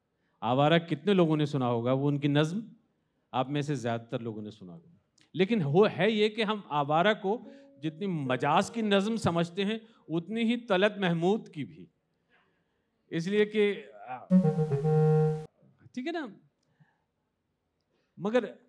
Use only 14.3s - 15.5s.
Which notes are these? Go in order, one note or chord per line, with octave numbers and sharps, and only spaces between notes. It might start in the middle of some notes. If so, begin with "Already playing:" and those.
F#3
D#3
D#3
C#3
D#3